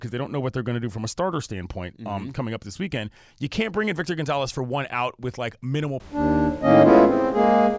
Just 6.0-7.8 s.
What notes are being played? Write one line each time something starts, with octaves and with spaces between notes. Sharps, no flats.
D#2 D4
A2 D#3 A#3 C#4 D#5
G#3 A3 B3 C#4 E4 F4
C4
G#3 A#3 G#4